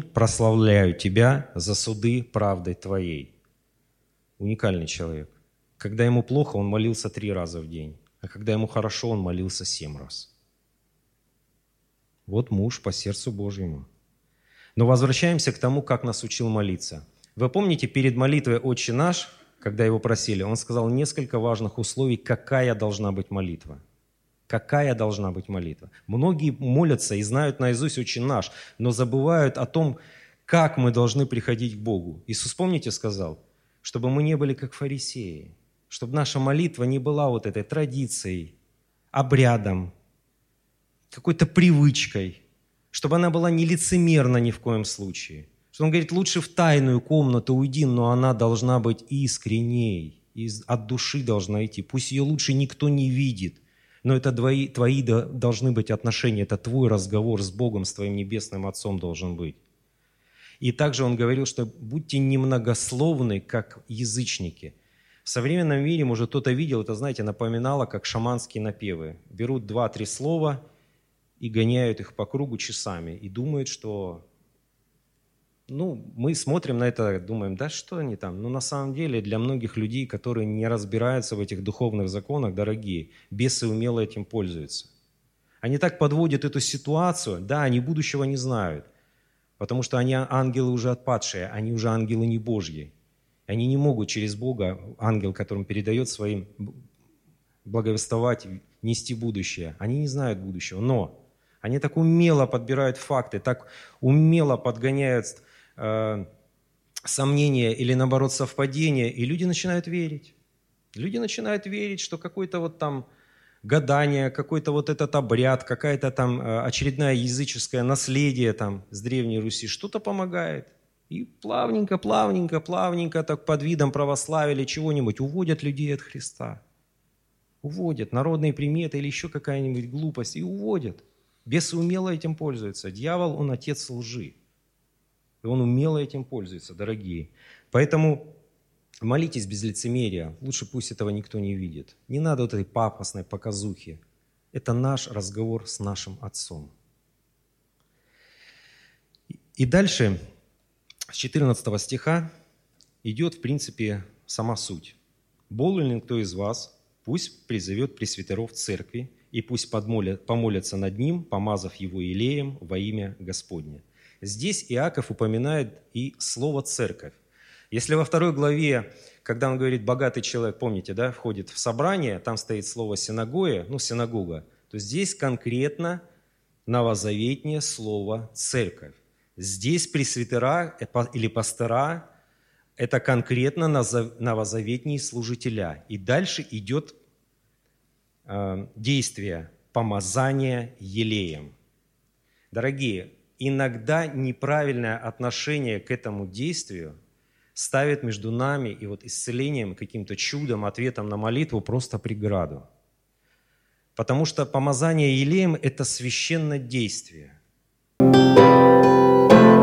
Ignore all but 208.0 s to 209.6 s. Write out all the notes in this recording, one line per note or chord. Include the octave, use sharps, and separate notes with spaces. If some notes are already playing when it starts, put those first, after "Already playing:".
Already playing: F2 C3 G3
G4
F2 C3 G3 B4
B4
F2 C3 F3 A3 B4